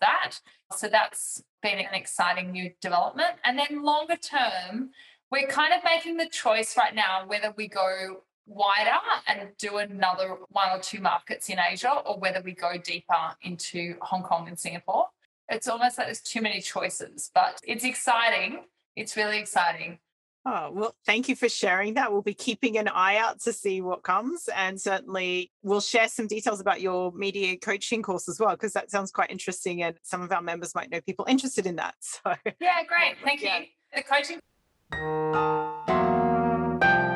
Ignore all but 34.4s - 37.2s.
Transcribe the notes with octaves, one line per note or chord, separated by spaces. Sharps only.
D#3 A#6
A5 D#6 F6
E2 F#3 A#3 E5 F#5 C6
C2 F3 G5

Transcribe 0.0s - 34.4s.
that. So that's been an exciting new development. And then longer term, we're kind of making the choice right now whether we go wider and do another one or two markets in Asia or whether we go deeper into Hong Kong and Singapore. It's almost like there's too many choices, but it's exciting. It's really exciting. Oh, well, thank you for sharing that. We'll be keeping an eye out to see what comes. And certainly we'll share some details about your media coaching course as well, because that sounds quite interesting. And some of our members might know people interested in that. So, yeah, great. Thank yeah. you. The coaching